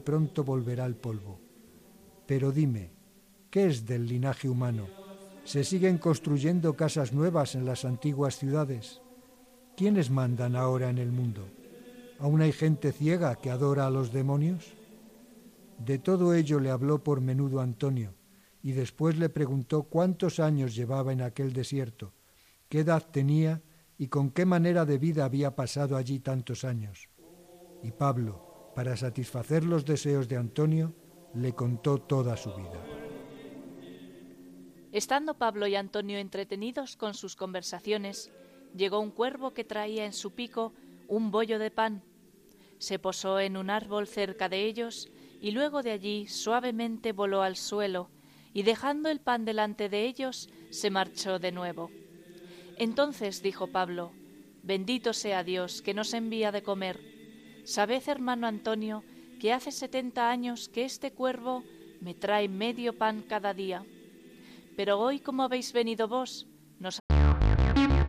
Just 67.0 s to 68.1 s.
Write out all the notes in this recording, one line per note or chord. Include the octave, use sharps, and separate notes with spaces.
D2
G#1
C2
C#4
C#2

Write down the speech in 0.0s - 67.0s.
pronto volverá al polvo. Pero dime, ¿qué es del linaje humano? ¿Se siguen construyendo casas nuevas en las antiguas ciudades? ¿Quiénes mandan ahora en el mundo? ¿Aún hay gente ciega que adora a los demonios? De todo ello le habló por menudo Antonio, y después le preguntó cuántos años llevaba en aquel desierto, qué edad tenía y con qué manera de vida había pasado allí tantos años. Y Pablo, para satisfacer los deseos de Antonio, le contó toda su vida. Estando Pablo y Antonio entretenidos con sus conversaciones, llegó un cuervo que traía en su pico un bollo de pan. Se posó en un árbol cerca de ellos y luego de allí suavemente voló al suelo y dejando el pan delante de ellos se marchó de nuevo. Entonces dijo Pablo, Bendito sea Dios que nos envía de comer. Sabed, hermano Antonio, que hace setenta años que este cuervo me trae medio pan cada día. Pero hoy, como habéis venido vos, nos